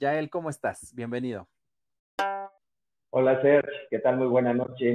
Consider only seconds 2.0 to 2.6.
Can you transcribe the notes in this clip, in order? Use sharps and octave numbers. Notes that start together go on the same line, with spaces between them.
G3